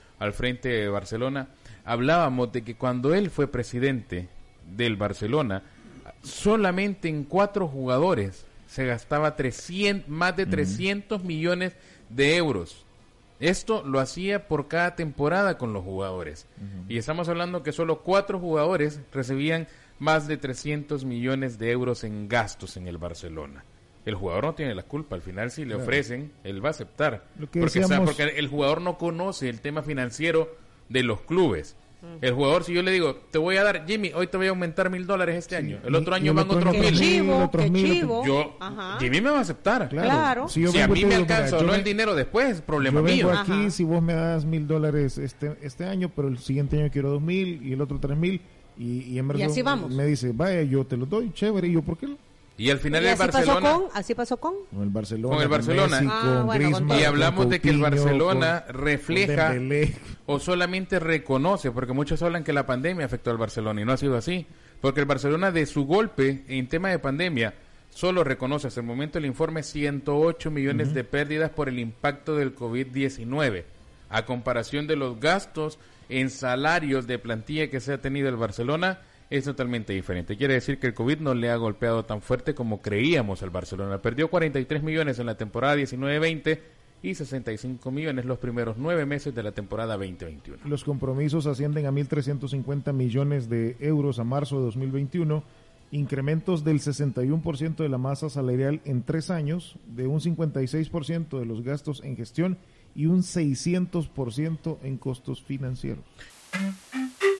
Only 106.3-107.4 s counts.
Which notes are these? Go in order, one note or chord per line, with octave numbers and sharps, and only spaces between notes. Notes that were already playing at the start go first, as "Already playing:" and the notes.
F#3
G3
C4
G4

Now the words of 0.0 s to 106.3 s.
al frente de Barcelona. Hablábamos de que cuando él fue presidente del Barcelona, solamente en cuatro jugadores se gastaba 300, más de 300 millones de euros. Esto lo hacía por cada temporada con los jugadores. Y estamos hablando que solo cuatro jugadores recibían más de 300 millones de euros en gastos en el Barcelona. El jugador no tiene la culpa, al final si le Claro. ofrecen, él va a aceptar. Lo que porque, decíamos- porque el jugador no conoce el tema financiero de los clubes. El jugador, si yo le digo, te voy a dar, Jimmy, hoy te voy a aumentar mil dólares este año, el y- otro y año van otro otros mil. mil, chivo, otros qué mil, otros- chivo. Yo, Ajá. Jimmy me va a aceptar. Claro. Si, yo si a y mí me alcanza o no el dinero después, es problema Yo vengo mío. aquí Ajá. si vos me das mil dólares este, este año, pero el siguiente año quiero dos mil y el otro tres mil. Y, y Emerson Y así vamos. me dice, vaya, yo te lo doy, chévere. Y yo, ¿por qué no? Y al final Y el así Barcelona... pasó con, así pasó con. Con el Barcelona. Con el Barcelona. Messi, Ah, con bueno, con Griezmann, Y hablamos con de que el Barcelona con- refleja. O solamente reconoce, porque muchos hablan que la pandemia afectó al Barcelona y no ha sido así, porque el Barcelona de su golpe en tema de pandemia solo reconoce hasta el momento el informe 108 millones de pérdidas por el impacto del COVID-19, a comparación de los gastos en salarios de plantilla que se ha tenido el Barcelona es totalmente diferente. Quiere decir que el COVID no le ha golpeado tan fuerte como creíamos al Barcelona. Perdió 43 millones en la temporada 19-20 y 65 millones los primeros nueve meses de la temporada 2021. Los compromisos ascienden a 1.350 millones de euros a marzo de 2021, incrementos del 61% de la masa salarial en tres años, de un 56% de los gastos en gestión y un 600% en costos financieros.